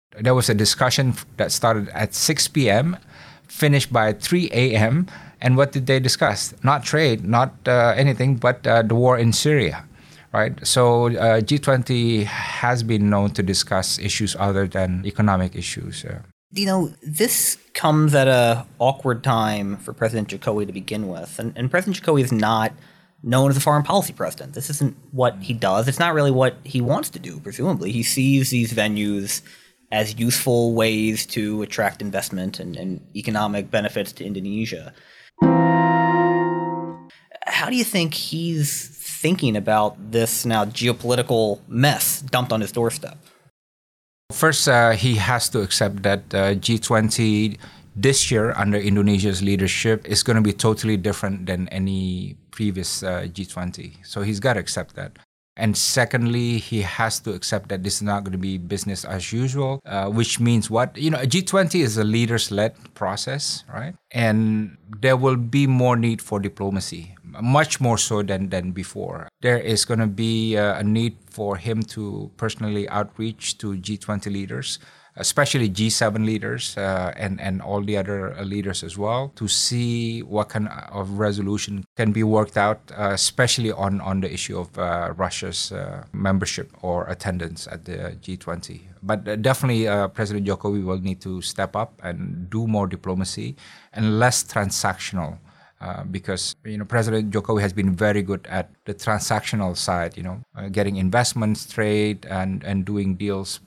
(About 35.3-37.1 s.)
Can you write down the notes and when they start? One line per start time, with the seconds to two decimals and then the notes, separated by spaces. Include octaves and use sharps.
35.42 E3 C4 F4 A#5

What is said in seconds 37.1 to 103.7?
How do you think he's thinking about this now geopolitical mess dumped on his doorstep? First, uh, he has to accept that uh, G20 this year under Indonesia's leadership is going to be totally different than any previous uh, G20. So he's got to accept that. And secondly, he has to accept that this is not going to be business as usual, uh, which means what? You know, a G20 is a leaders led process, right? And there will be more need for diplomacy, much more so than, than before. There is going to be uh, a need for him to personally outreach to G20 leaders especially G7 leaders uh, and and all the other uh, leaders as well, to see what kind of resolution can be worked out, uh, especially on on the issue of uh, Russia's uh, membership or attendance at the G20. But uh, definitely, President Jokowi will need to step up and do more diplomacy and less transactional. Uh, because you know President Jokowi has been very good at the transactional side, you know, uh, getting investments, trade, and and doing deals.